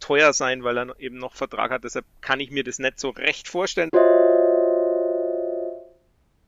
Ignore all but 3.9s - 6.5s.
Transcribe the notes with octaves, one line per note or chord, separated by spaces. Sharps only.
F4 F#4 C5 C#5 D#5 E5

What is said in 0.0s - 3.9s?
teuer sein, weil er eben noch Vertrag hat. Deshalb kann ich mir das nicht so recht vorstellen,